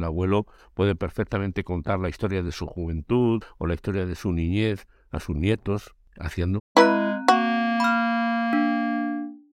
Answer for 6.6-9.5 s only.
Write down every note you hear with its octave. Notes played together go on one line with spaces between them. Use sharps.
G#3 C4 E4 B4 A#5 F#6
A#3 F#4
B5 F6
D4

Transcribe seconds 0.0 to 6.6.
el abuelo puede perfectamente contar la historia de su juventud o la historia de su niñez a sus nietos haciendo